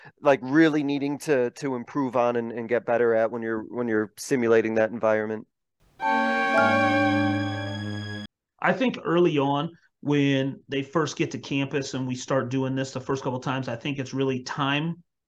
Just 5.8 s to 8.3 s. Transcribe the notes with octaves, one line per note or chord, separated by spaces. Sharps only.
A#3 C#4 C#5 G5 A5 C#7
G#2 D4 E5 G#5 F6 G#6